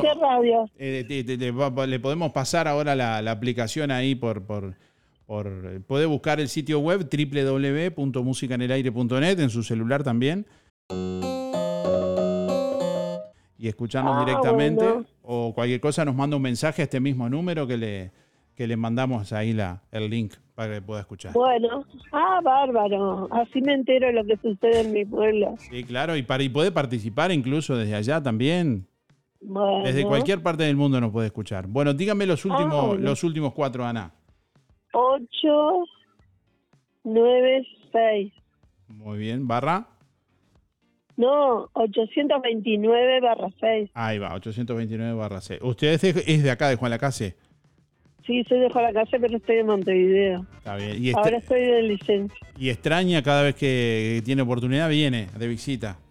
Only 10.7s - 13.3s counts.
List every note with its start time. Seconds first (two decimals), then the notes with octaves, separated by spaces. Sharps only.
10.90 F#2
11.22 C4
11.53 F3 D#5
11.85 F#2 C#5
11.94 D#5
12.01 C#5
12.17 F#2 D#5
12.48 C4 C#5
12.72 C#5
12.80 F3
12.95 D#5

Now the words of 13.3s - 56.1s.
y escucharnos Ah, directamente. bueno. O cualquier cosa nos manda un mensaje a este mismo número que le, que le mandamos ahí la, el link para que pueda escuchar. Bueno, ah, bárbaro. Así me entero lo que sucede en mi pueblo. Sí, claro, y, para, y puede participar incluso desde allá también. Bueno. Desde cualquier parte del mundo nos puede escuchar. Bueno, dígame los últimos, Ah, bueno. los últimos cuatro, Ana. 8, 9, 6. Muy bien, barra. No, 829 barra 6. Ahí va, 829 barra C. ¿Usted es de, acá, de Juan Lacase? Sí, soy de la casa, pero estoy de Montevideo. Está bien. Y, estra- Ahora estoy de licencia. y extraña cada vez que tiene oportunidad, viene de visita.